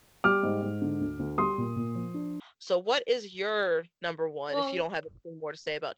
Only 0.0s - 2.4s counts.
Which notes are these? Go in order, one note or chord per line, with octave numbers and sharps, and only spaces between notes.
G3 D6 F6
G#2
G#2
D3
D2
D2
G3 C6 D#6
A#2
A#2
F3
D4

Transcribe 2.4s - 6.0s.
So what is your number one if you don't have anything more to say about